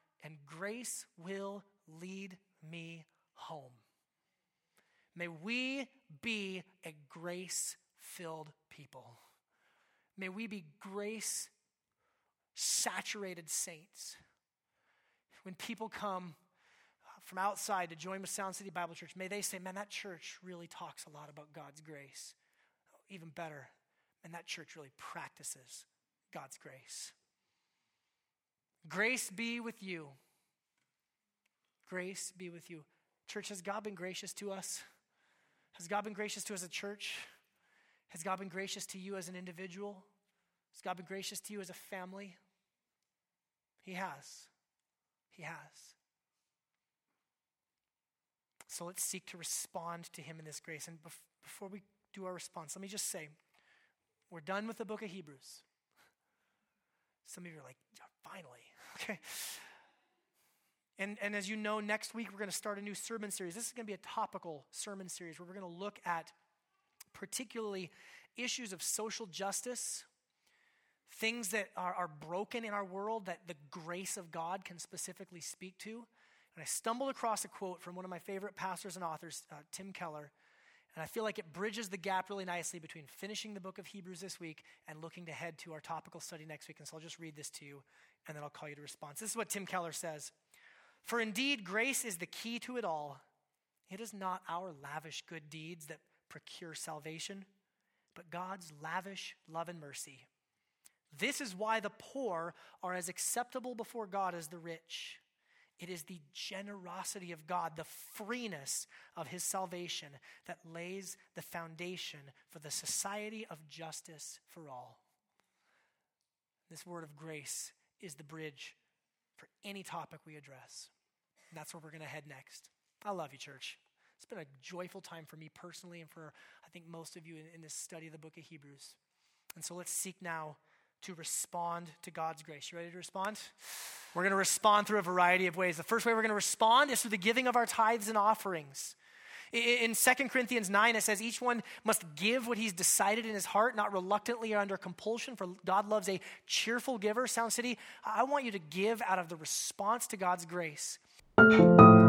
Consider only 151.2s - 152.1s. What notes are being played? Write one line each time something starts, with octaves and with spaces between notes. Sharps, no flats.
A3 F6
F3
A2 D#6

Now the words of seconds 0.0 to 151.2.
and grace will lead me home. May we be a grace filled people. May we be grace saturated saints. When people come uh, from outside to join with Sound City Bible Church, may they say, man, that church really talks a lot about God's grace. Oh, even better, and that church really practices God's grace. Grace be with you. Grace be with you. Church, has God been gracious to us? Has God been gracious to us as a church? Has God been gracious to you as an individual? Has God been gracious to you as a family? He has. He has. So let's seek to respond to Him in this grace. And bef- before we do our response, let me just say we're done with the book of Hebrews. Some of you are like, finally. Okay. And, and as you know, next week we're going to start a new sermon series. This is going to be a topical sermon series where we're going to look at particularly issues of social justice, things that are, are broken in our world that the grace of God can specifically speak to. And I stumbled across a quote from one of my favorite pastors and authors, uh, Tim Keller. And I feel like it bridges the gap really nicely between finishing the book of Hebrews this week and looking to head to our topical study next week. And so I'll just read this to you and then I'll call you to response. This is what Tim Keller says For indeed, grace is the key to it all. It is not our lavish good deeds that procure salvation, but God's lavish love and mercy. This is why the poor are as acceptable before God as the rich. It is the generosity of God, the freeness of his salvation that lays the foundation for the society of justice for all. This word of grace is the bridge for any topic we address. And that's where we're going to head next. I love you, church. It's been a joyful time for me personally and for, I think, most of you in, in this study of the book of Hebrews. And so let's seek now to respond to God's grace. You ready to respond? We're going to respond through a variety of ways. The first way we're going to respond is through the giving of our tithes and offerings. In 2 Corinthians 9, it says, Each one must give what he's decided in his heart, not reluctantly or under compulsion, for God loves a cheerful giver. Sound City, I want you to give out of the response to God's grace.